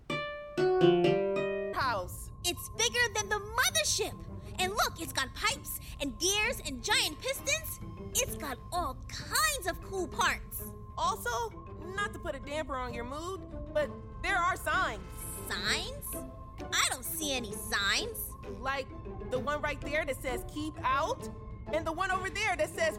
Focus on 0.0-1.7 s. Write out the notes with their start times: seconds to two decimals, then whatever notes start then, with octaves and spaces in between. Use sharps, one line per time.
0.10 D5
0.58 F#4
0.81 F3
1.04 G3
1.36 D#5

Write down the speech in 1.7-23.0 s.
house. It's bigger than the mothership. And look, it's got pipes and gears and giant pistons. It's got all kinds of cool parts. Also, not to put a damper on your mood, but there are signs. Signs? I don't see any signs. Like the one right there that says keep out, and the one over there that says